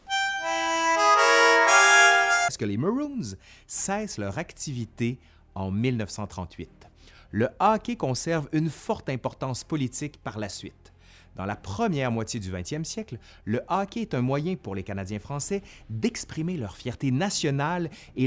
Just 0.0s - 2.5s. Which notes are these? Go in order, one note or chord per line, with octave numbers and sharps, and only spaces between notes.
G5
E4
G#4
E4 A#4 C#5
G4 F5 G#5
F5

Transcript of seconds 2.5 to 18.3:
ce que les Maroons cessent leur activité en 1938 le hockey conserve une forte importance politique par la suite. Dans la première moitié du 20e siècle, le hockey est un moyen pour les Canadiens français d'exprimer leur fierté nationale et